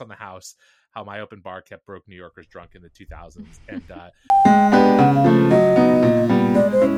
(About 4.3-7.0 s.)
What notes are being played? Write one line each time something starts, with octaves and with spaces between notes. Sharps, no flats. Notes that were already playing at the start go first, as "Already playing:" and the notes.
Already playing: G5
G#3
B3 D4 G4 B4
C#3 F#5
F5
F3 A3
F#3 D#5
B3 D#4
A#2
G3 B3
G#3 D5
C5
C#4 E4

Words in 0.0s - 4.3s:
on the House: How MyOpenBar Kept Broke New Yorkers Drunk in the 2000s," and uh,